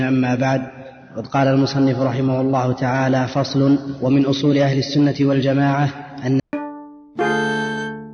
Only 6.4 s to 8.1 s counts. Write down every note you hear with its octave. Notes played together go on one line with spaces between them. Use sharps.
D4
D2 F4 G#4 A4 G6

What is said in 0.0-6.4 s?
أما بعد قد قال المصنف رحمه الله تعالى فصل ومن أصول أهل السنة والجماعة أن